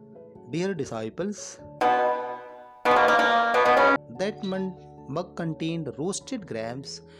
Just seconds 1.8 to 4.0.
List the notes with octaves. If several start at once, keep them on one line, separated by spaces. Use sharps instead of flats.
B2 B3
B2 B3
G#3
A#3
A#3
A#3
B2 B3
B2 B3
C#3 C#4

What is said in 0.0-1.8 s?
Dear disciples,